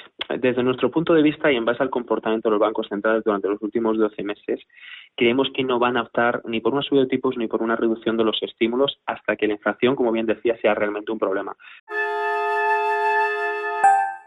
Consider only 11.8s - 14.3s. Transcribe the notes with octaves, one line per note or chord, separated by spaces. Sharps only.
F4 G#4 A5
G5